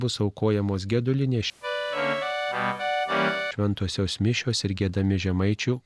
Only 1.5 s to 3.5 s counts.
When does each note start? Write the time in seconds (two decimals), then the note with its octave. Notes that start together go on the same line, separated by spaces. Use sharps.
1.63 B4 D5
1.92 D3 A#3 C#4 C#5 E5
2.21 D5 F#5
2.50 B2 G3 B3
2.79 D5 F#5
3.07 E3 G3 A#3 C#4 D5 F#5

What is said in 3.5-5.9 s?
šventosios mišios ir gėdami žemaičių